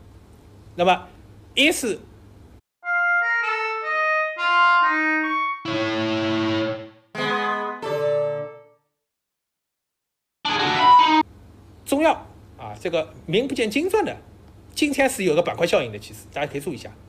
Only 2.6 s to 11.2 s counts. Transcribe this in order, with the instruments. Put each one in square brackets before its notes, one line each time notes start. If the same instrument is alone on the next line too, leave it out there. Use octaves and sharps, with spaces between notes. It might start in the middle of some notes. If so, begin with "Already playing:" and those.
[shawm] F5
A#4
A4
D#5
F4
D#4
C#6
[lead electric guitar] E4 C#5
[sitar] G#3 B3
[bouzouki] A#2 D3 D5 [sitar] A4
[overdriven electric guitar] D4 G#4
D4 F#4
E5 B5
D#4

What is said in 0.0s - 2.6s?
那么，一是